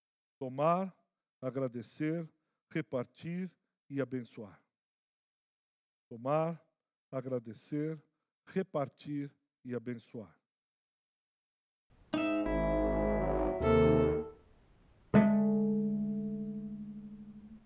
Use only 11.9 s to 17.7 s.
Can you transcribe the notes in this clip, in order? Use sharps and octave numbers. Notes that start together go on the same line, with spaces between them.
G#2 D#4 E5
G#1 E4
F#3
D#2 C3 A#3 A4
D3 G#3 A3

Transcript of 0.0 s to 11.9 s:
Tomar, agradecer, repartir e abençoar. Tomar, agradecer, repartir e abençoar.